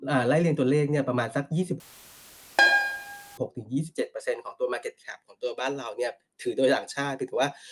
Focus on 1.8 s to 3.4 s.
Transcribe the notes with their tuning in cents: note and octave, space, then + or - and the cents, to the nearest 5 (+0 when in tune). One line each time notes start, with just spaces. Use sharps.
G#5 -45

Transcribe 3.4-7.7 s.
26-27%ของตัว Market Cap ของตัวบ้านเราเนี่ยถือโดยต่างชาติถือว่า